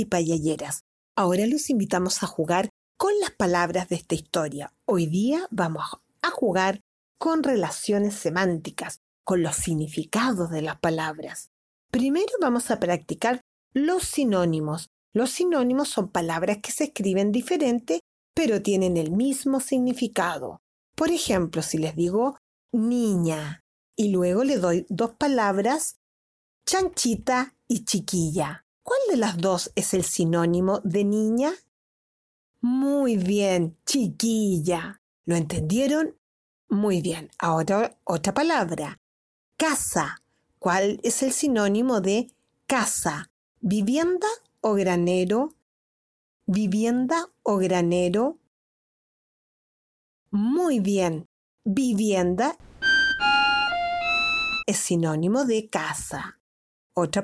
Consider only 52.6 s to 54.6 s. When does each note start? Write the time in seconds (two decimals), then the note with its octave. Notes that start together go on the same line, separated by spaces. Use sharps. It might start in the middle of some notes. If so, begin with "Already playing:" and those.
52.84 G6
53.21 G#5 F6
53.70 F5
54.04 E6